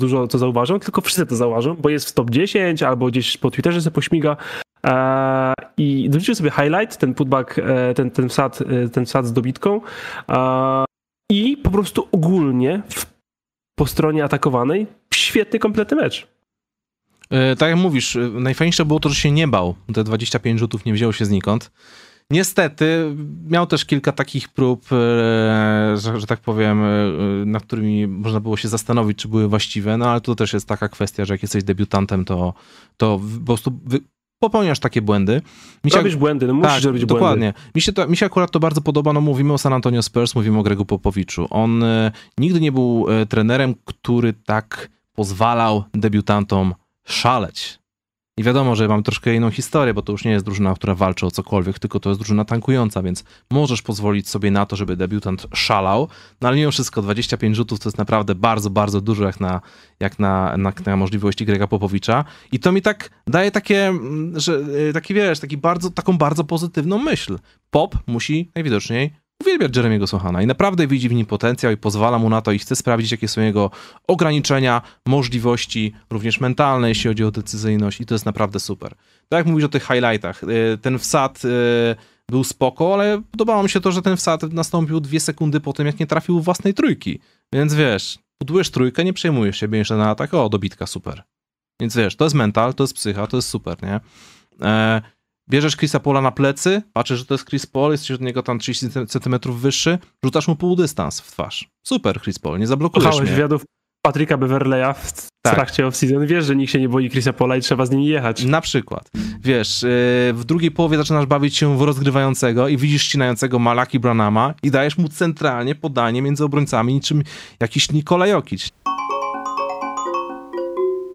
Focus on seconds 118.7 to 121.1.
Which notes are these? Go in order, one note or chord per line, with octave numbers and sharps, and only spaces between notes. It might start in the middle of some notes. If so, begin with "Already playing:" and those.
C#4 A#5 C#6
G#5 C6
G#4 C#5 A#5 C#6
G#5 C6
C#4
C6 D#6
G#4 C#5 A#5 C#6
F#5 A#5
C#4 G#5 C6
C6 D#6
F4 C5
A#5 C#6
C#4
F4 C5
F#4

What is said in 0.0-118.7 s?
dużo, to zauważą, tylko wszyscy to zauważą, bo jest w top 10 albo gdzieś po Twitterze sobie pośmiga e, i dorzucił sobie highlight, ten putback, e, ten, ten, wsad, e, ten wsad z dobitką e, i po prostu ogólnie w, po stronie atakowanej świetny, kompletny mecz. E, tak jak mówisz, e, najfajniejsze było to, że się nie bał. Te 25 rzutów nie wzięło się znikąd. Niestety, miał też kilka takich prób, e, że, że, tak powiem, nad którymi można było się zastanowić, czy były właściwe, no ale to też jest taka kwestia, że jak jesteś debiutantem, to, to po prostu popełniasz takie błędy. Mi się, robisz błędy, no musisz tak, robić błędy. Dokładnie. Mi się, to, mi się akurat to bardzo podoba, no mówimy o San Antonio Spurs, mówimy o Gregu Popowiczu. On e, nigdy nie był e, trenerem, który tak pozwalał debiutantom szaleć. I wiadomo, że mam troszkę inną historię, bo to już nie jest drużyna, która walczy o cokolwiek, tylko to jest drużyna tankująca, więc możesz pozwolić sobie na to, żeby debiutant szalał, no ale mimo wszystko 25 rzutów to jest naprawdę bardzo, bardzo dużo jak na, jak na, na, na możliwości Grega Popowicza i to mi tak daje takie, mm, że y, taki wiesz, taki bardzo, taką bardzo pozytywną myśl. Pop musi najwidoczniej uwielbia Jeremiego Sohana i naprawdę widzi w nim potencjał i pozwala mu na to i chce sprawdzić, jakie są jego ograniczenia, możliwości, również mentalne, jeśli chodzi o decyzyjność i to jest naprawdę super. Tak jak mówisz o tych highlightach, y, ten wsad y, był spoko, ale podobało mi się to, że ten wsad nastąpił dwie sekundy po tym, jak nie trafił własnej trójki. Więc wiesz, budujesz trójkę, nie przejmujesz się, bierzesz na atak, o, dobitka, super. Więc wiesz, to jest mental, to jest psycha, to jest super, nie? Bierzesz Chrisa Pola na plecy, patrzysz, że to jest Chris Paul, jesteś od niego tam 30 cm wyższy, rzucasz mu pół dystans w twarz. Super, Chris Paul, nie zablokujesz Słuchałeś mnie. wywiadów Patryka Beverleya w tak. trakcie off-season. Wiesz, że nikt się nie boi Chrisa Pola i trzeba z nimi jechać. Na przykład. Wiesz, y, w drugiej połowie zaczynasz bawić się w rozgrywającego i widzisz ścinającego Malaki Branama i dajesz mu centralnie podanie między obrońcami niczym jakiś Nikola Jokic,